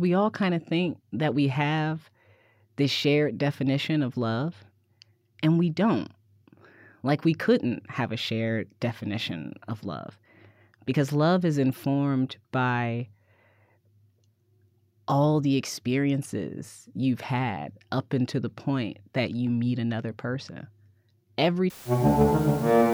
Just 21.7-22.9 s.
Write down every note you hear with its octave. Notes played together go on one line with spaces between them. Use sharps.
B2
D2 D3
D2 D3
D#2 D#3
D2 D3
A#2